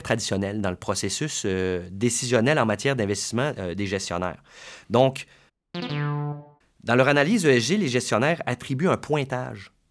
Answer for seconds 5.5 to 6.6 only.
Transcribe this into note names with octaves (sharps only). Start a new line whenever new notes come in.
F3
B3
D3